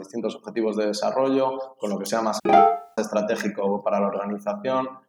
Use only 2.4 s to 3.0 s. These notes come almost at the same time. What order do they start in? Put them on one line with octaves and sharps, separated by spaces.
G#4 G5 F5 A4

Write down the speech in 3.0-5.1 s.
estratégico para la organización.